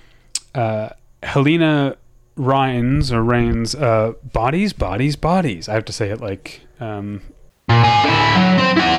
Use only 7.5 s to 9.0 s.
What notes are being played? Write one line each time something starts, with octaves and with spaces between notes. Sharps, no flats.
A#2
A#4 G#5
D3 E4
F#3
C4 C5
E4 F#5